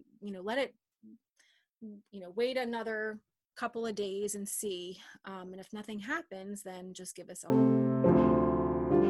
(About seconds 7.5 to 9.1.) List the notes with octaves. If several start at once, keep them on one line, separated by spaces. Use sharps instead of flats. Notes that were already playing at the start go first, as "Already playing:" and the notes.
Already playing: C3 A3 C4 A4
D2 D3 F3 C4
D3 G3 F4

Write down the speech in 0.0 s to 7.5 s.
you know let it you know wait another couple of days and see um, and if nothing happens then just give us a